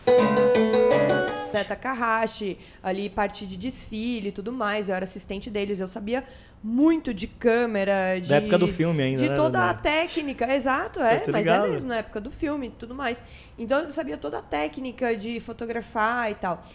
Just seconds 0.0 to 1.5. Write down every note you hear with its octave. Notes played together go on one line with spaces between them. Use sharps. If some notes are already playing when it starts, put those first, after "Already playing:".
B3
C#3 G#3 A3
B3
A3
B3
C#3 G#3 D4
F#4
G#4